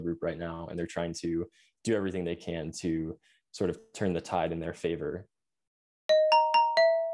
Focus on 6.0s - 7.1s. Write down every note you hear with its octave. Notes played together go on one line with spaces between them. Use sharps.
D#5
A#5
A#5
E5